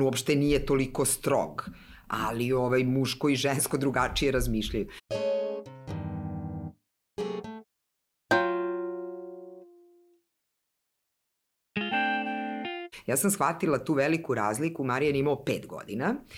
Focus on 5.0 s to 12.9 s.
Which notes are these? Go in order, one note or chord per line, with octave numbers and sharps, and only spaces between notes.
G#3 A3 C#4 G#4 C#5 D#5
C3
E2 G2 D#3
C3 F#3 A3 A#3 G4 G#4
A3
F#3 F4 G5
G#3 F4
A3 C4 D4 G5
G5
F4